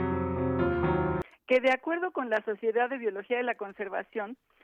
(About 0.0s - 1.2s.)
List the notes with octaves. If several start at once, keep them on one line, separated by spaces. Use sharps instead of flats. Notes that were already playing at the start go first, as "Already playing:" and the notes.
Already playing: F2 C3 F#3
F2
C3 F#3
D#2 F4
D#3 F#3